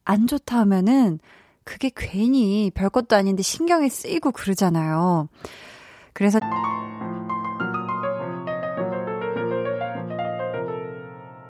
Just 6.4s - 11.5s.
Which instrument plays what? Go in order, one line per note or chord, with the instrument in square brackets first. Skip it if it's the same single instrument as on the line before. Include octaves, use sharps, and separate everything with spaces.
[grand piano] A2 F3 A5
C6
A#5
C#6
C6
A2 F3
C6
C6
A#2 F#3 F6
D#6
C6
C#5
C3 F3
D#5
D#5
A#2 F#3 C#5
C5
A4
A#4
A#2 F3 A#4
C5
C#5
F5
A#2 F3
D#5
F5
D#5
C5
C3 F3 A#4
A4